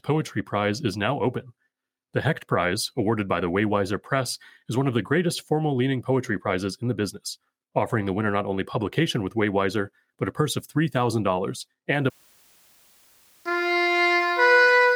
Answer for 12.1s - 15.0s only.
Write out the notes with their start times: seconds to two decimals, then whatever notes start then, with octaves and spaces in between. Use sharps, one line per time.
13.47 F4
14.38 B4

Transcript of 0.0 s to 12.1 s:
Poetry Prize is now open. The Hecht Prize, awarded by the Waywiser Press, is one of the greatest formal leaning poetry prizes in the business, offering the winner not only publication with Waywiser, but a purse of $3,000 and a